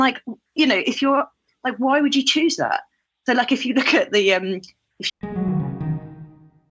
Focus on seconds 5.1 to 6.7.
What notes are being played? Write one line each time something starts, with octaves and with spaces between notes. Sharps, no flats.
G#3
F#3
D#3
C#3
D#3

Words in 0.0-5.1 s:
like you know if you're like why would you choose that? So like if you look at the um if